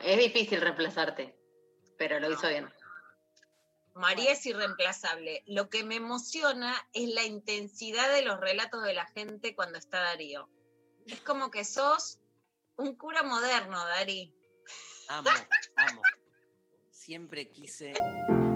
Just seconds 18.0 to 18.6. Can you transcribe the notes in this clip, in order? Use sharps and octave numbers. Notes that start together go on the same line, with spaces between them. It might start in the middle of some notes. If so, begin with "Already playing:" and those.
Already playing: F5
D2 C3 F3 A3